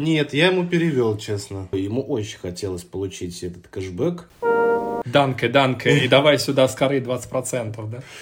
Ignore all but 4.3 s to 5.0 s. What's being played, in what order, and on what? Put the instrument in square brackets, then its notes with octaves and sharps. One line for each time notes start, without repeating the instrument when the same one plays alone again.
[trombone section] G#1 G2 G3 A#3 A#4